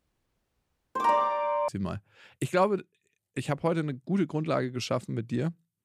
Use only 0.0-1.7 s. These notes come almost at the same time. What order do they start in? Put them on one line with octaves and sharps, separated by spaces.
C5 D6 A#5 D5